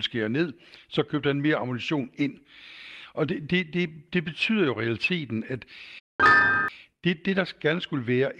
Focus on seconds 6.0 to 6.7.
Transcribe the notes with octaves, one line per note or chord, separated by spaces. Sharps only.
D#6 G6 A6